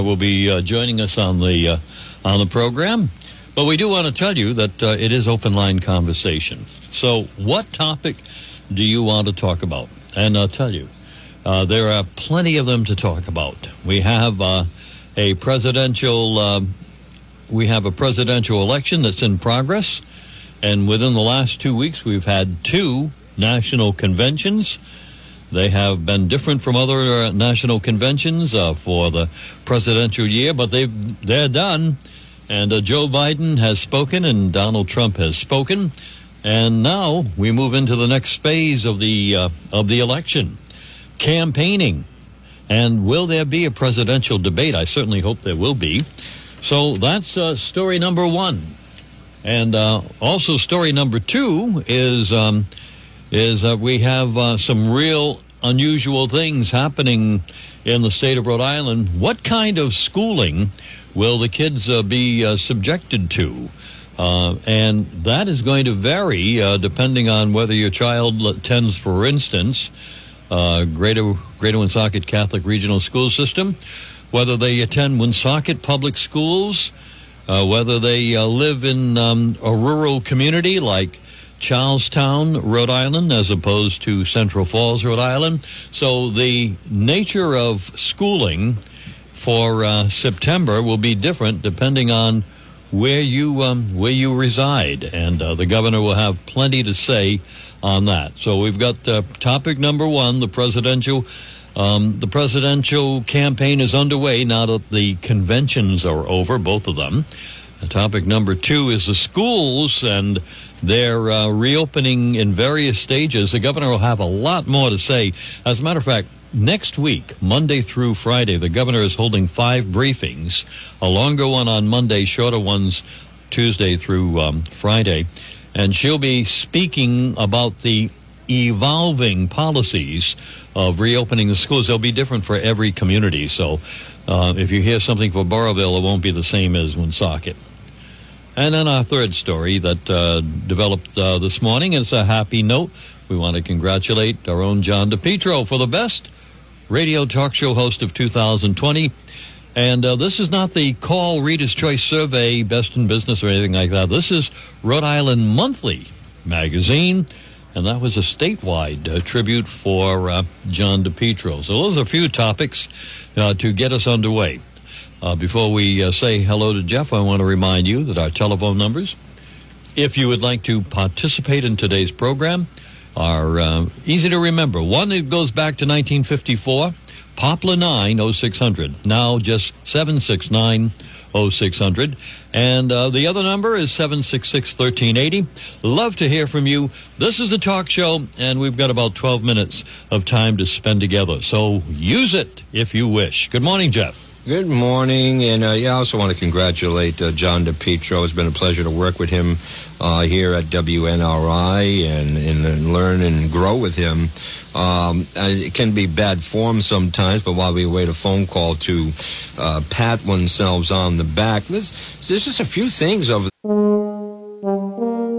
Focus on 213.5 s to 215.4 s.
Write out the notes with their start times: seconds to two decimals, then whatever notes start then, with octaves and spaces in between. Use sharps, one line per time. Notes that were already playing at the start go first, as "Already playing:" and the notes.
213.65 G#3
214.64 G3
214.98 A#3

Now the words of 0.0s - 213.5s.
will be uh, joining us on the uh, on the program. But we do want to tell you that uh, it is open line conversation. So, what topic do you want to talk about? And I'll tell you, uh, there are plenty of them to talk about. We have a presidential um we have a presidential election that's in progress, and within the last two weeks, we've had two national conventions. They have been different from other uh, national conventions uh, for the presidential year, but they've they're done. And uh, Joe Biden has spoken, and Donald Trump has spoken, and now we move into the next phase of the uh, of the election, campaigning. And will there be a presidential debate? I certainly hope there will be. So that's uh, story number one, and uh, also story number two is. Um, is that we have uh, some real unusual things happening in the state of Rhode Island. What kind of schooling will the kids uh, be uh, subjected to? Uh, and that is going to vary uh, depending on whether your child attends, for instance, uh, Greater Greater Woonsocket Catholic Regional School System, whether they attend Woonsocket Public Schools, whether they live in um, a rural community like Charlestown, Rhode Island, as opposed to Central Falls, Rhode Island. So the nature of schooling for uh, September will be different depending on where you um, where you reside, and uh, the governor will have plenty to say on that. So we've got uh, topic number one: the presidential. Um, the presidential campaign is underway now that the conventions are over, both of them. topic number two is the schools and they're uh, reopening in various stages. The governor will have a lot more to say. As a matter of fact, next week, Monday through Friday, the governor is holding five briefings a longer one on Monday, shorter ones Tuesday through um, Friday. And she'll be speaking about the evolving policies of reopening the schools. They'll be different for every community. So uh, if you hear something for Burrillville, it won't be the same as Woonsocket. And then our third story that uh, developed uh, this morning is a happy note. We want to congratulate our own John DePietro for the best radio talk show host of 2020. And uh, this is not the Call Reader's Choice Survey, Best in Business, or anything like that. This is Rhode Island Monthly magazine, and that was a statewide uh, tribute for uh, John DePietro. So those are a few topics uh, to get us underway. Uh, before we uh, say hello to Jeff, I want to remind you that our telephone numbers, if you would like to participate in today's program, are uh, easy to remember. One that goes back to 1954, Poplar 9 0600, now just 769 0600. And uh, the other number is 766 1380. Love to hear from you. This is a talk show, and we've got about 12 minutes of time to spend together. So use it if you wish. Good morning, Jeff. Good morning, and uh, yeah, I also want to congratulate uh, John DePietro. It's been a pleasure to work with him uh, here at WNRI and, and, and, learn and grow with him. Um, it can be bad form sometimes, but while we wait a phone call to uh, pat oneself on the back, there's, there's just a few things over